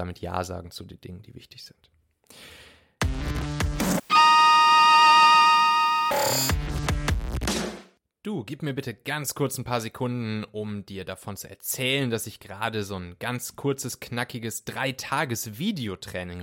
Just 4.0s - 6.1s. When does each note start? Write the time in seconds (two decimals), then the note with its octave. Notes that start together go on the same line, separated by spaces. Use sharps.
4.10 A#5 D#6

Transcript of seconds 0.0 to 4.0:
damit Ja sagen zu den Dingen, die wichtig sind.